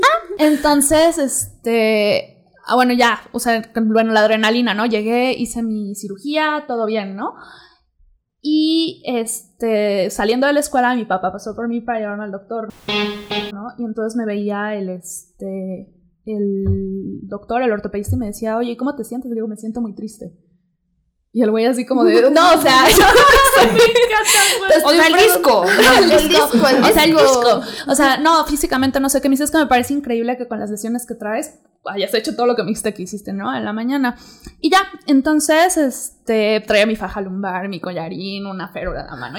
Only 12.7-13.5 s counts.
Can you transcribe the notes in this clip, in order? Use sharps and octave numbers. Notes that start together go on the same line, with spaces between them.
G#3
G#3